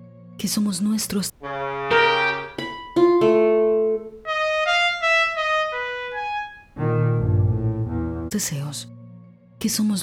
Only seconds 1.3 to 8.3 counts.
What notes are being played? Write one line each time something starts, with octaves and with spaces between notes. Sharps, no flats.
C#3
G4 A#4
B5
F4
A3
D#5
F5
E5
D#5
B4
G#5
A#2 D#3
A#1 G2
A2
E2